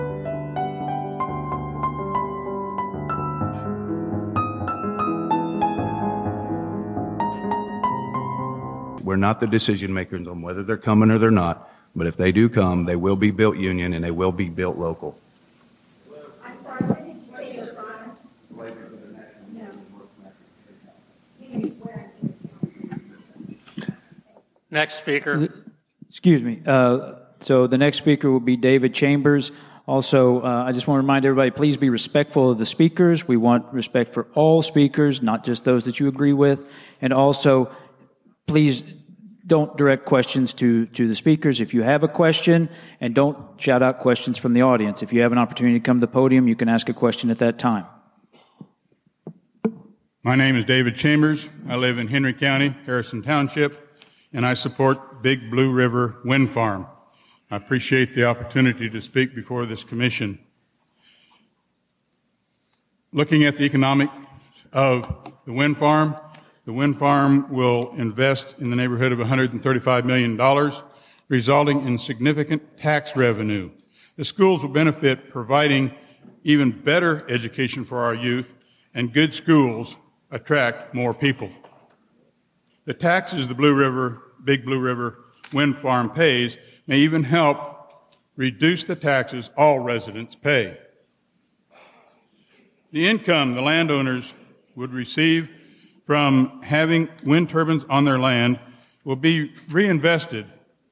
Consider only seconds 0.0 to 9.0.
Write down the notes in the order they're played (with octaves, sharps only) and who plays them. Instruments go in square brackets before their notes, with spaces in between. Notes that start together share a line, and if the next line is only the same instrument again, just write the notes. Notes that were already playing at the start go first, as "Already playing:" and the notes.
Already playing: [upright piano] D2 D3 B4
G3
E5
D3
G3 F#5
D3
G5
G3
C6
D2
D2 C6
D2
C6
G3
B5
G3
G3
G3
B5
D2
E6
D2
G#2
G#3
E3
G#2
G#2 D#6
G#2
E6
G#3
D#6
E3
E3 A5
G#3
G#5
A1
G#3
G#2
E3
G#3
A1
G#3 A#5
G#3
A#5
G#3
B5
C3
C3 C6
C3
C2